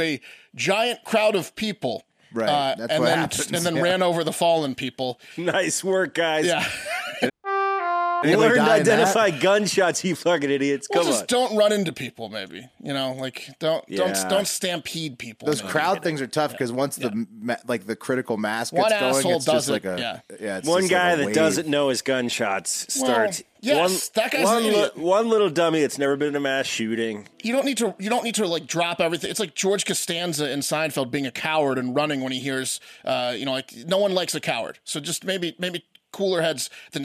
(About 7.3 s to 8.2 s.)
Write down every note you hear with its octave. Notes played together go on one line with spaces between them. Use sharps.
G4
F4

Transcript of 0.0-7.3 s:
a giant crowd of people. Right, Uh, that's and what then happens, and then yeah. ran over the fallen people. Nice work, guys. Yeah. Did